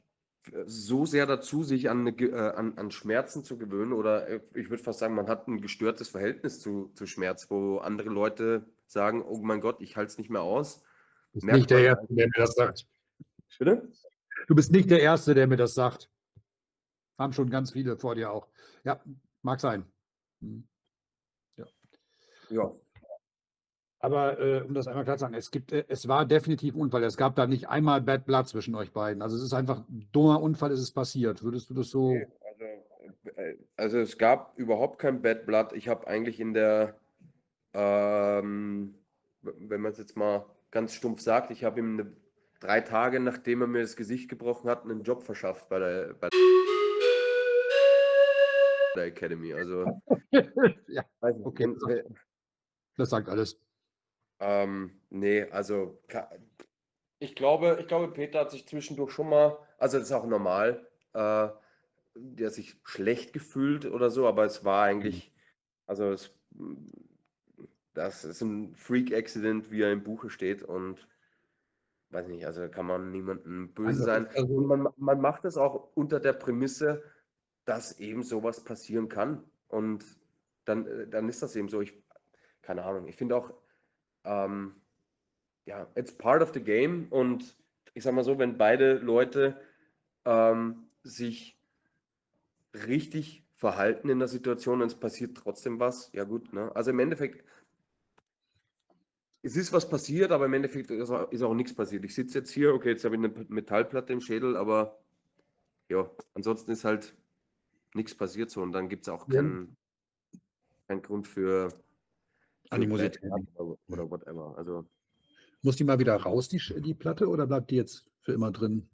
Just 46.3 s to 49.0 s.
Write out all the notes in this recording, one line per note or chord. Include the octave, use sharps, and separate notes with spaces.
F#4
G#4
B4
C#5